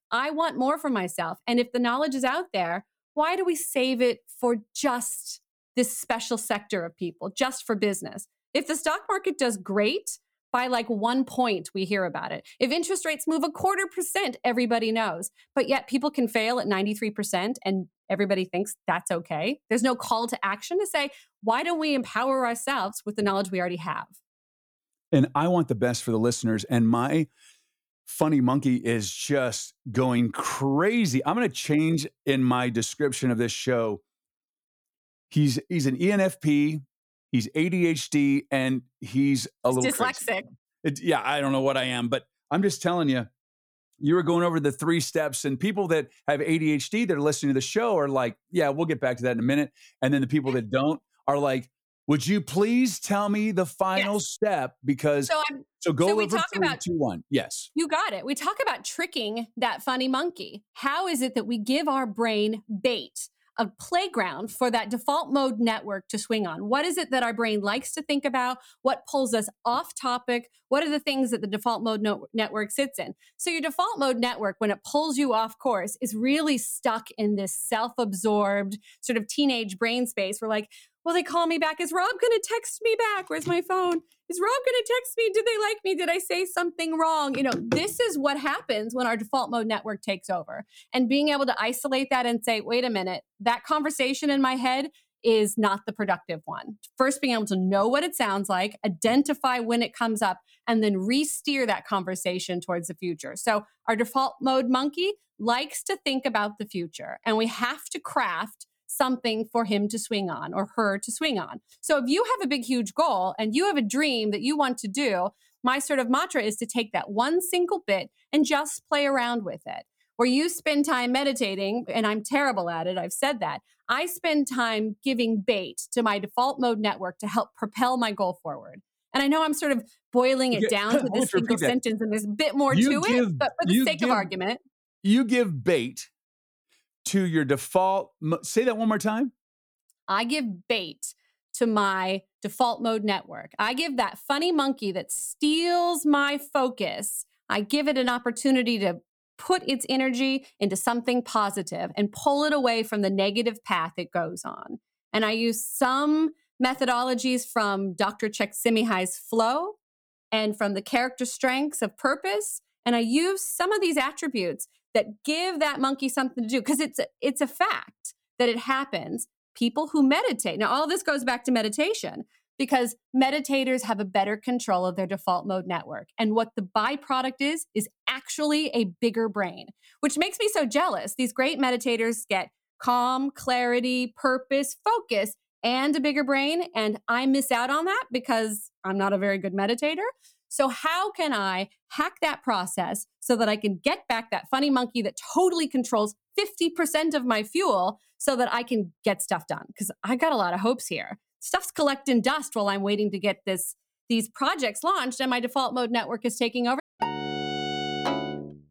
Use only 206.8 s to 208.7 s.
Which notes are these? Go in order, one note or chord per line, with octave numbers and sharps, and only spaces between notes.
D2 F#5 A#5
F3 C#4 E4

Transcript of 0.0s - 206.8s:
I want more for myself. And if the knowledge is out there, why do we save it for just this special sector of people, just for business? If the stock market does great, by like one point, we hear about it. If interest rates move a quarter percent, everybody knows. But yet people can fail at 93% and everybody thinks that's okay. There's no call to action to say, why don't we empower ourselves with the knowledge we already have? And I want the best for the listeners. And my funny monkey is just going crazy. I'm going to change in my description of this show. He's he's an ENFP he's ADHD and he's a little dyslexic. It, yeah, I don't know what I am, but I'm just telling you, you were going over the three steps, and people that have ADHD that are listening to the show are like, yeah, we'll get back to that in a minute. And then the people that don't are like, would you please tell me the final yes. step? Because so, so go so we talk three, about two, one. Yes. You got it. We talk about tricking that funny monkey. How is it that we give our brain bait? A playground for that default mode network to swing on. What is it that our brain likes to think about? What pulls us off topic? What are the things that the default mode no- network sits in? So, your default mode network, when it pulls you off course, is really stuck in this self absorbed sort of teenage brain space where, like, Will they call me back? Is Rob going to text me back? Where's my phone? Is Rob going to text me? Did they like me? Did I say something wrong? You know, this is what happens when our default mode network takes over. And being able to isolate that and say, wait a minute, that conversation in my head is not the productive one. First, being able to know what it sounds like, identify when it comes up, and then re steer that conversation towards the future. So, our default mode monkey likes to think about the future, and we have to craft something for him to swing on or her to swing on. So if you have a big, huge goal and you have a dream that you want to do, my sort of mantra is to take that one single bit and just play around with it. Where you spend time meditating, and I'm terrible at it, I've said that. I spend time giving bait to my default mode network to help propel my goal forward. And I know I'm sort of boiling it down to this single sentence and there's a bit more you to give, it, but for the sake give, of argument. You give bait to your default. Say that one more time. I give bait to my default mode network. I give that funny monkey that steals my focus. I give it an opportunity to put its energy into something positive and pull it away from the negative path it goes on. And I use some methodologies from Dr. Csikszentmihalyi's flow and from the character strengths of purpose. And I use some of these attributes that give that monkey something to do because it's it's a fact that it happens. People who meditate now all this goes back to meditation because meditators have a better control of their default mode network and what the byproduct is is actually a bigger brain which makes me so jealous. These great meditators get calm clarity purpose focus and a bigger brain and i miss out on that because i'm not a very good meditator so, how can I hack that process so that I can get back that funny monkey that totally controls 50% of my fuel so that I can get stuff done? Because I got a lot of hopes here. Stuff's collecting dust while I'm waiting to get this these projects launched and my default mode network is taking over.